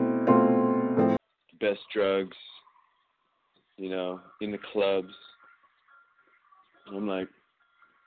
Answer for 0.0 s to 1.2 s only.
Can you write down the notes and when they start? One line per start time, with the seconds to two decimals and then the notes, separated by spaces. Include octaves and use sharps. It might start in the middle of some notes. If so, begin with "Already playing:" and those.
Already playing: B2 A3 C4 E4
0.27 B2 A3 C4 F4
0.97 A2 F3 C4